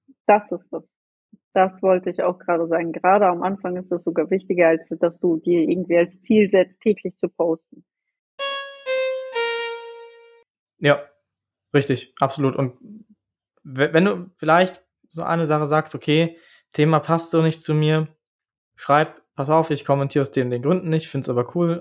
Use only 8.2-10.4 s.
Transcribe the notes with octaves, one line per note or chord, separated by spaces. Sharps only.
C#5
C5
A#4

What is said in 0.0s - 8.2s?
Das ist das. Das wollte ich auch gerade sagen. Gerade am Anfang ist es sogar wichtiger, als dass du dir irgendwie als Ziel setzt, täglich zu posten.